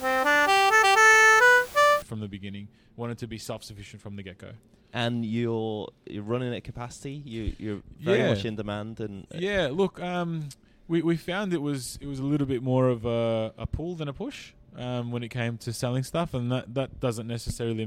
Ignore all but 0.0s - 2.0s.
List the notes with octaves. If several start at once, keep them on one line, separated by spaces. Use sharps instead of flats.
C4
D4
G4
A4
G4
A4
B4
D5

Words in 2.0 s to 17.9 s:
from the beginning. Wanted to be self sufficient from the get go. And you're you're running at capacity. You you're very yeah. much in demand. And uh, yeah, look, um, we we found it was it was a little bit more of a, a pull than a push um, when it came to selling stuff, and that that doesn't necessarily